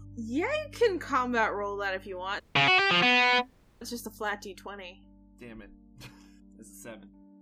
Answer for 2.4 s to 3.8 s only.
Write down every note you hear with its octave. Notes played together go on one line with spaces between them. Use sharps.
C#3
F#4
G4
F3
B3